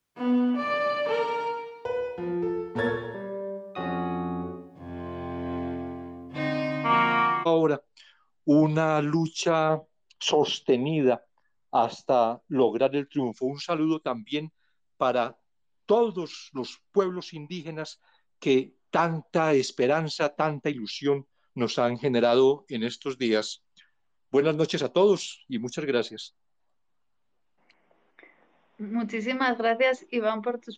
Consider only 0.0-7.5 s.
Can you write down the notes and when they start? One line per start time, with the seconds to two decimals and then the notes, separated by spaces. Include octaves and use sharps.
0.17 B3
0.57 D5
1.08 A#4
1.85 B4
2.18 F3
2.42 A4
2.75 A#2 A4 A#4 C#5 G#6 A6
3.14 G3
3.75 F2 C#4 F#4 D#6
4.78 F2 C3
6.31 D3 C4 D#4
6.85 F3 A#3 F#4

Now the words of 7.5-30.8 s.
ahora, una lucha sostenida hasta lograr el triunfo. Un saludo también para todos los pueblos indígenas que tanta esperanza, tanta ilusión nos han generado en estos días. Buenas noches a todos y muchas gracias. Muchísimas gracias, Iván, por tus